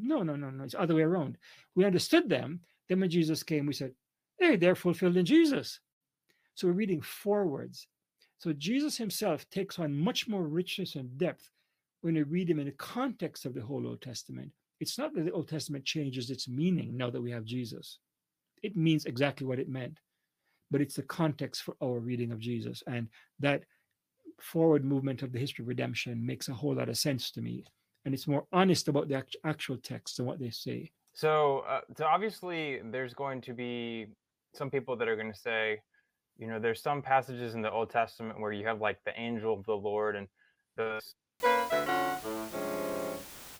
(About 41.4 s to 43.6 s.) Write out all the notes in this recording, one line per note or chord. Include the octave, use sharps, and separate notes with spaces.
A#3 C#4 B4
D2 B4 E5
D3 F#3 C#4 F4 F#5
A2
G2 C3 F3 G#3 C#4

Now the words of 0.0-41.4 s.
No, no, no, no. It's the other way around. We understood them. Then when Jesus came, we said, hey, they're fulfilled in Jesus. So we're reading forwards so Jesus himself takes on much more richness and depth when you read him in the context of the whole Old Testament. It's not that the Old Testament changes its meaning now that we have Jesus. It means exactly what it meant, but it's the context for our reading of Jesus. And that forward movement of the history of redemption makes a whole lot of sense to me. And it's more honest about the actual text and what they say. So, uh, so obviously, there's going to be some people that are going to say, you know there's some passages in the old testament where you have like the angel of the lord and the